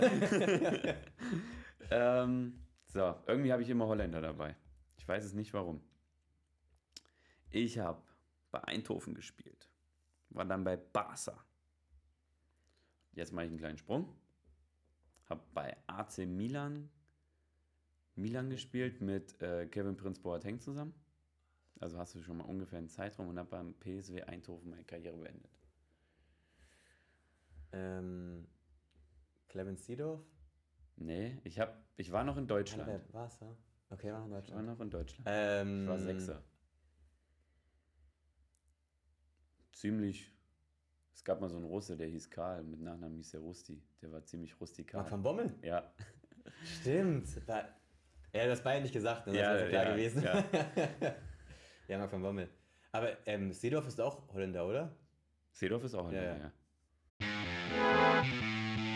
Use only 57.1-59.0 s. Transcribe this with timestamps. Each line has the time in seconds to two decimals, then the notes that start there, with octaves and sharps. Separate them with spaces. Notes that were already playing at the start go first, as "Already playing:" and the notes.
57.21 G#2
57.45 F2
57.68 E2 A3 C4 G#4 B4
57.93 E2
58.23 C3
58.32 B2
58.41 A2
58.77 A2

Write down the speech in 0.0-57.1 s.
Ja, ähm, so, irgendwie habe ich immer Holländer dabei. Ich weiß es nicht warum. Ich habe bei Eindhoven gespielt. War dann bei Barca. Jetzt mache ich einen kleinen Sprung. Habe bei AC Milan Milan gespielt mit äh, Kevin Prince Boateng zusammen. Also hast du schon mal ungefähr einen Zeitraum und habe beim PSW Eindhoven meine Karriere beendet. Ähm, Clemens Seedorf? Nee, ich, hab, ich war noch in Deutschland. War es Okay, war in Deutschland. Ich war noch in Deutschland. Ähm, ich war Sechser. Ziemlich. Es gab mal so einen Russe, der hieß Karl, mit Nachnamen hieß der Rusti. Der war ziemlich rustikal. Mark van Bommel? Ja. Stimmt. Da, ja, das beide nicht gesagt, ne? das ja, wäre klar ja, gewesen. Ja. ja, Marc van Bommel. Aber ähm, Seedorf ist auch Holländer, oder? Seedorf ist auch Holländer, Ja, ja.